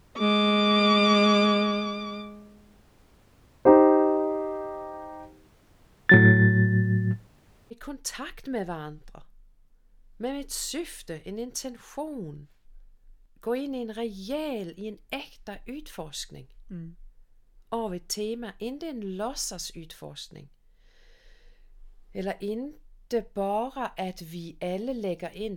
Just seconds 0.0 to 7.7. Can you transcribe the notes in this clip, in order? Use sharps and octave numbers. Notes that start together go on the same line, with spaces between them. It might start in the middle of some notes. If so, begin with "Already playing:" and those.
G#3 D6
D#4 G4 C5
A2 F#3 A6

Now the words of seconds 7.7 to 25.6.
i kontakt med varandra. Med et syfte, en intention. Gå ind i en rejäl, i en äkta utforskning. Mm. Av et tema, inte en låtsas utforskning. Eller inte inte bara att vi alla lägger in